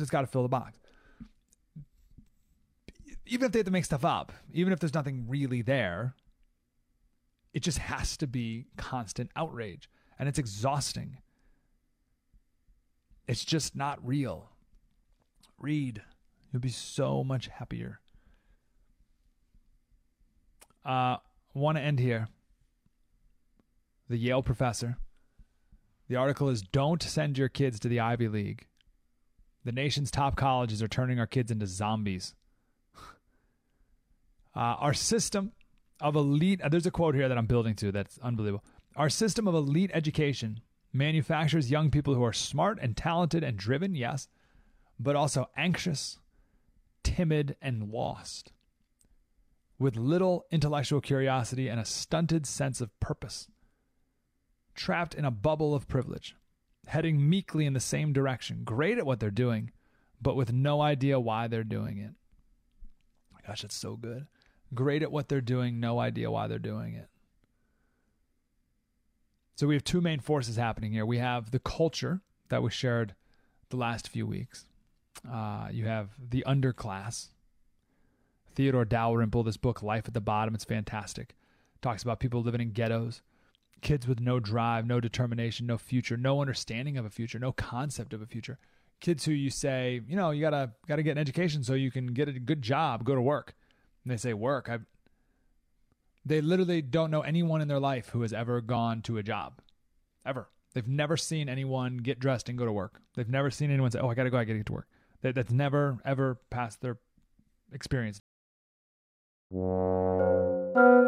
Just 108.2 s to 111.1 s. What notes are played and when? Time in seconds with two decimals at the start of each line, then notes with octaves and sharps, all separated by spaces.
109.53 F#2
110.19 C5
110.75 B3 C5 F6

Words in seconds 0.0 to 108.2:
it's got to fill the box. Even if they have to make stuff up, even if there's nothing really there, it just has to be constant outrage. And it's exhausting. It's just not real. Read. You'll be so much happier. Uh, want to end here. The Yale professor. The article is Don't Send Your Kids to the Ivy League. The nation's top colleges are turning our kids into zombies. Uh, our system of elite, uh, there's a quote here that I'm building to that's unbelievable. Our system of elite education manufactures young people who are smart and talented and driven, yes, but also anxious, timid, and lost, with little intellectual curiosity and a stunted sense of purpose, trapped in a bubble of privilege, heading meekly in the same direction, great at what they're doing, but with no idea why they're doing it. Gosh, it's so good. Great at what they're doing, no idea why they're doing it. So we have two main forces happening here. We have the culture that was shared the last few weeks, uh, you have the underclass. Theodore Dalrymple, this book, Life at the Bottom, it's fantastic. Talks about people living in ghettos, kids with no drive, no determination, no future, no understanding of a future, no concept of a future. Kids who you say, you know, you gotta gotta get an education so you can get a good job, go to work. And they say, work. I they literally don't know anyone in their life who has ever gone to a job. Ever. They've never seen anyone get dressed and go to work. They've never seen anyone say, "Oh, I got to go. I got to get to work." That, that's never ever passed their experience,